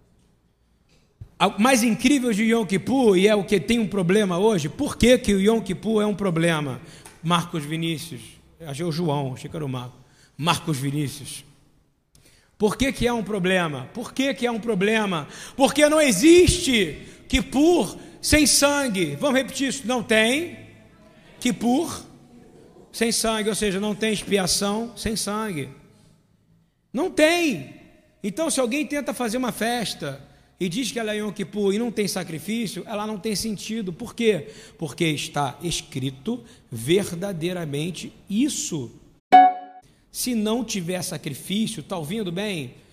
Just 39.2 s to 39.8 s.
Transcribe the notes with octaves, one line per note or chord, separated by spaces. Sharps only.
C#4 F#5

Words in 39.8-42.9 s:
Se não tiver sacrifício, está ouvindo bem?